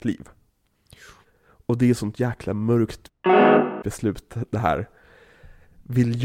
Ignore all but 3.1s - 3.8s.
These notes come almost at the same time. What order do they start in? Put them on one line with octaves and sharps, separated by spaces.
F#3 F#4 G#3 B3 D#3